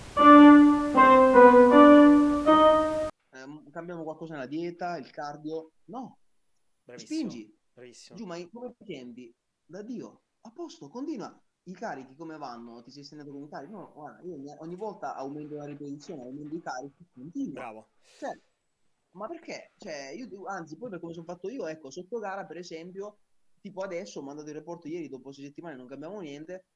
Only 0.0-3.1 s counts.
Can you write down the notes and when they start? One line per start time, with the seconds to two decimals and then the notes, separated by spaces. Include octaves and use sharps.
0.20 D4 D5
0.95 C4 C5
1.34 B3 B4
1.71 D4 D5
2.47 D#4 D#5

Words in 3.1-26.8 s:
eh, cambiamo qualcosa nella dieta, il cardio? No. Bravissimo. Spingi. Bravissimo. Giù, ma come ti Da Dio. A posto, continua i carichi come vanno? Ti sei stendendo con i carichi? No, guarda, io ogni volta aumento la ripetizione, aumento i carichi, continuo. Bravo. Cioè, ma perché? Cioè, io, anzi, poi per come sono fatto io, ecco, sotto gara, per esempio, tipo adesso ho mandato il report ieri, dopo sei settimane non cambiamo niente,